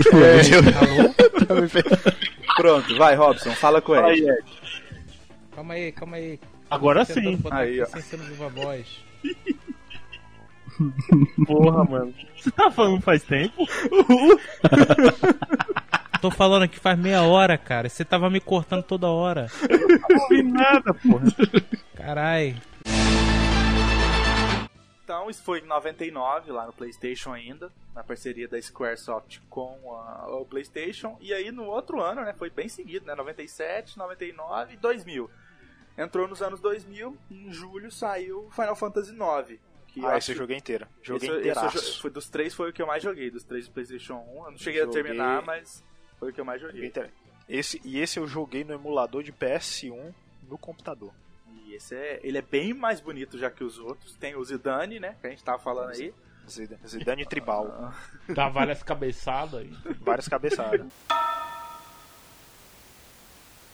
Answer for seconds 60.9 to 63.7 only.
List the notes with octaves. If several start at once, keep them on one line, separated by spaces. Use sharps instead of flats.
E5 A#5 D#6 E6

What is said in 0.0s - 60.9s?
É, Pronto, vai, Robson, fala com ele. aí, Ed. Calma aí, calma aí. Agora sim. Aí, ó. sem Viva Voz. Porra, mano. Você tá falando faz tempo? Tô falando aqui faz meia hora, cara. Você tava me cortando toda hora. Não ouvi nada, porra. Carai. Então, isso foi em 99, lá no PlayStation ainda, na parceria da Squaresoft com a- o PlayStation. E aí no outro ano, né, foi bem seguido, né, 97, 99 e 2000. Entrou nos anos 2000, em julho saiu Final Fantasy IX. Que Ah, esse eu joguei inteiro. Joguei foi dos três foi o que eu mais joguei, dos três do PlayStation 1. Eu não cheguei Joguei- a terminar, mas foi o que eu mais Joguei joguei. inteiro. Esse, e esse eu joguei no emulador de PS1 no computador. E esse é, ele é bem mais bonito já que os outros. Tem o Zidane, né, que a gente tava falando aí. Zidane, Zidane Tribal. Dá várias cabeçadas aí. Várias cabeçadas.